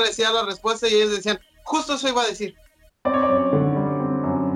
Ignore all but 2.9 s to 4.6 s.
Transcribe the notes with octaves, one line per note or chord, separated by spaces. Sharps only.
C4 D5
C#5
D5
F#2
D3
G3
C4
F#2